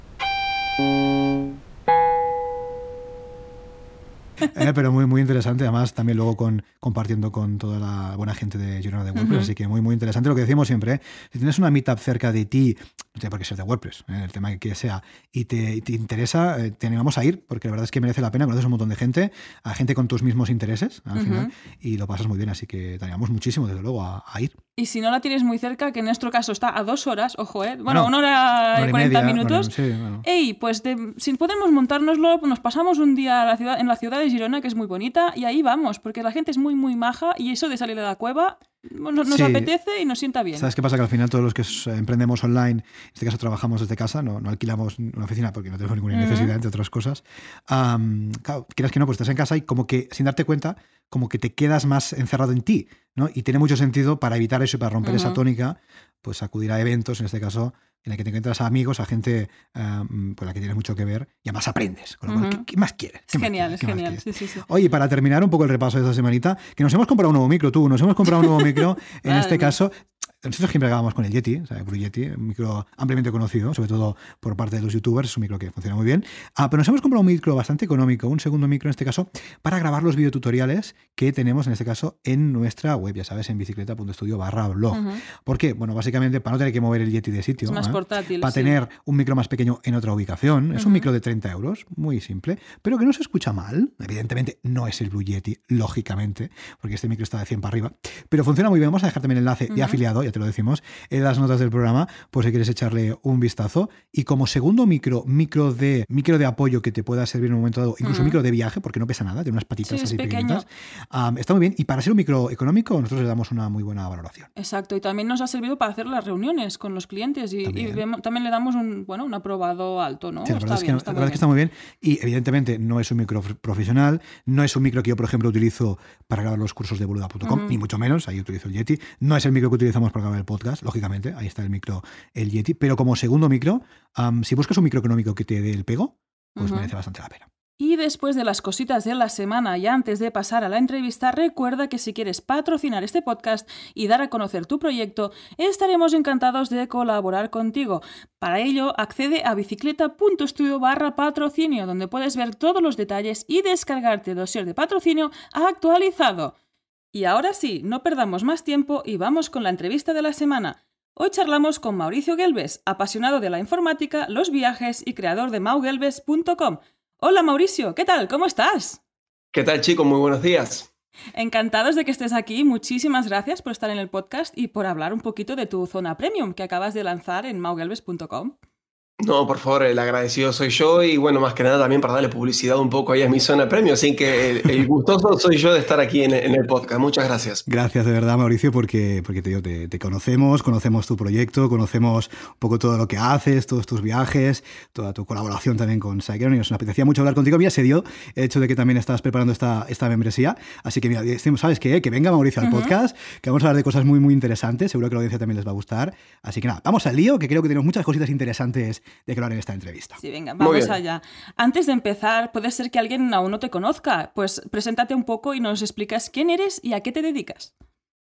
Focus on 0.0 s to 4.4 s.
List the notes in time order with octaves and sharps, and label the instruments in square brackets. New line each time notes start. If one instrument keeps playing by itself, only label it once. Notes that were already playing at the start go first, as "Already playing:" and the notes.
[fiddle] G5
[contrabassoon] C#3
[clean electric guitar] B4 G#5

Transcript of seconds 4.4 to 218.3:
Eh, pero muy, muy interesante. Además, también luego con, compartiendo con toda la buena gente de Girona de WordPress. Así que muy, muy interesante. Lo que decimos siempre, ¿eh? si tienes una meetup cerca de ti, no tiene por qué ser de WordPress, ¿eh? el tema que sea, y te, te interesa, te animamos a ir, porque la verdad es que merece la pena, conoces un montón de gente, a gente con tus mismos intereses al final, y lo pasas muy bien. Así que te animamos muchísimo, desde luego, a, a, ir. Y si no la tienes muy cerca, que en nuestro caso está a dos horas, ojo, ¿eh? Bueno, una hora y cuarenta minutos. Sí, bueno. Ey, pues de, si podemos montárnoslo, nos pasamos un día a la ciudad, en la ciudad de Girona, que es muy bonita, y ahí vamos, porque la gente es muy, muy maja, y eso de salir de la cueva nos, nos Sí. apetece y nos sienta bien. ¿Sabes qué pasa? Que al final todos los que emprendemos online, en este caso trabajamos desde casa, no, no alquilamos una oficina porque no tenemos ninguna necesidad, entre otras cosas. Am, claro, quieras que no, pues estás en casa y como que sin darte cuenta, como que te quedas más encerrado en ti, ¿no? Y tiene mucho sentido para evitar eso y para romper esa tónica, pues acudir a eventos, en este caso, en el que te encuentras a amigos, a gente am, con la que tienes mucho que ver y además aprendes. Con lo cual. ¿qué, qué más quieres? Es ¿Qué más genial, quieres? es ¿Qué más genial. Sí, sí, sí. Oye, para terminar un poco el repaso de esta semanita, que nos hemos comprado un nuevo micro, tú, nos hemos comprado un nuevo micro, en este caso, nosotros siempre grabamos con el Yeti, o sea, Blue Yeti, un micro ampliamente conocido, sobre todo por parte de los youtubers, es un micro que funciona muy bien. Ah, pero nos hemos comprado un micro bastante económico, un segundo micro en este caso, para grabar los videotutoriales que tenemos en este caso en nuestra web, ya sabes, en bicicleta.studio barra blog. ¿Por qué? Bueno, básicamente para no tener que mover el Yeti de sitio. Es más ¿eh? portátil. Para sí. tener un micro más pequeño en otra ubicación. Es un micro de 30 euros, muy simple, pero que no se escucha mal. Evidentemente no es el Blue Yeti, lógicamente, porque este micro está de 100 para arriba, pero funciona muy bien. Vamos a dejar también el enlace de afiliado, te lo decimos, en las notas del programa, por si quieres echarle un vistazo. Y como segundo micro, micro de, micro de apoyo que te pueda servir en un momento dado, incluso micro de viaje, porque no pesa nada, tiene unas patitas Sí, así pequeñitas. Am, está muy bien. Y para ser un micro económico, nosotros le damos una muy buena valoración. Exacto, y también nos ha servido para hacer las reuniones con los clientes y, y También. vemos- también le damos un, bueno, un aprobado alto, ¿no? Sí, la está verdad, es, que, está la muy verdad es que está muy bien. Y evidentemente no es un micro profesional, no es un micro que yo, por ejemplo, utilizo para grabar los cursos de boluda.com, ni mucho menos, ahí utilizo el Yeti. No es el micro que utilizamos para grabar el podcast, lógicamente, ahí está el micro, el Yeti. Pero como segundo micro, si buscas un micro económico que te dé el pego, pues merece bastante la pena. Y después de las cositas de la semana y antes de pasar a la entrevista, recuerda que si quieres patrocinar este podcast y dar a conocer tu proyecto, estaremos encantados de colaborar contigo. Para ello, accede a bicicleta.studio barra patrocinio, donde puedes ver todos los detalles y descargarte dossier de patrocinio actualizado. Y ahora sí, no perdamos más tiempo y vamos con la entrevista de la semana. Hoy charlamos con Mauricio Gelbes, apasionado de la informática, los viajes y creador de maugelbes.com. Hola Mauricio, ¿qué tal? ¿Cómo estás? ¿Qué tal chicos? Muy buenos días. Encantados de que estés aquí, muchísimas gracias por estar en el podcast y por hablar un poquito de tu zona premium que acabas de lanzar en maugelbes.com. No, por favor, el agradecido soy yo y bueno, más que nada también para darle publicidad un poco ahí a mi zona premio, así que el, el gustoso soy yo de estar aquí en, en el podcast. Muchas gracias. Gracias de verdad, Mauricio, porque, porque te, digo, te, te conocemos, conocemos tu proyecto, conocemos un poco todo lo que haces, todos tus viajes, toda tu colaboración también con Cyclone y nos apetecía mucho hablar contigo. Mira, se dio el hecho de que también estás preparando esta, esta membresía. Así que mira, decimos, ¿sabes qué? Que venga Mauricio al podcast, que vamos a hablar de cosas muy, muy interesantes. Seguro que a la audiencia también les va a gustar. Así que nada, vamos al lío, que creo que tenemos muchas cositas interesantes de que hablar en esta entrevista. Sí, venga, vamos allá. Antes de empezar, puede ser que alguien aún no te conozca. Pues preséntate un poco y nos explicas quién eres y a qué te dedicas.